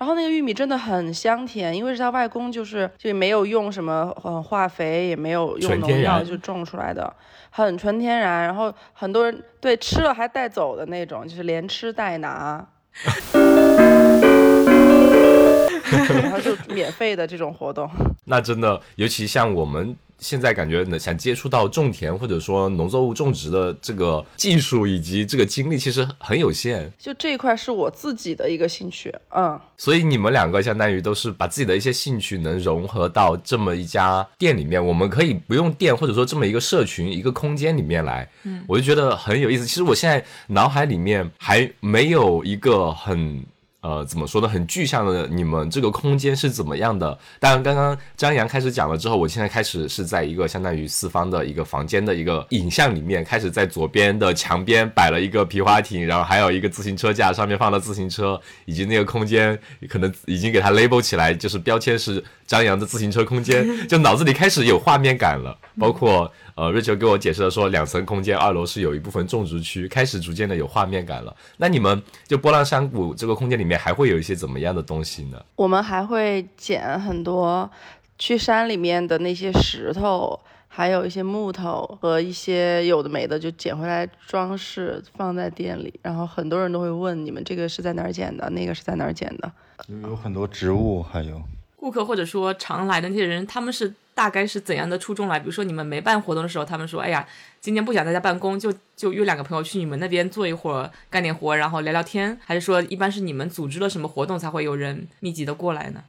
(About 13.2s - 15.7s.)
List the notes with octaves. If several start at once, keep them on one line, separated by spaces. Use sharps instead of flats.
C#4 E4 G4 D5
D#5
A#3 D#4 F#4 D#5
C#4 F#4 A4 C#5
B3 D4 F#4 C#5
C#5
D5
C5
D4 F#4 A4 C#5
D5
D5
D#5